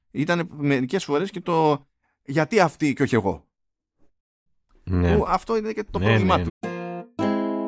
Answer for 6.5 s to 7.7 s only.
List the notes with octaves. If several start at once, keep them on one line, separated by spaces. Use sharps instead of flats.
F3 A#3 F4
G#3 C4 E4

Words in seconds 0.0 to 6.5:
Ήταν μερικές φορές και το γιατί αυτή και όχι εγώ. ναι. Που αυτό είναι και το Ναι, πρόβλημά ναι, του.